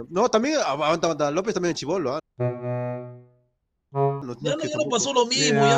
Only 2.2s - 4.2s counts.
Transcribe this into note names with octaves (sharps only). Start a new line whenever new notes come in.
B2
B2
C#3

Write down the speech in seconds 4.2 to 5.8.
No, no Ya no, ya no pasó lo mismo, Ya.